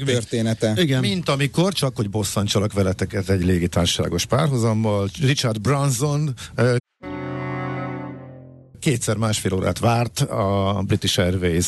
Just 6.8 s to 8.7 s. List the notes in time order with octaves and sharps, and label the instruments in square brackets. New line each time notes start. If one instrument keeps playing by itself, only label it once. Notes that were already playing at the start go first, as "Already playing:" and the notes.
[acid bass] F1 [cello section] C3 [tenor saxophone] F#3 [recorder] D4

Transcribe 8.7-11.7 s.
kétszer másfél órát várt a British Airways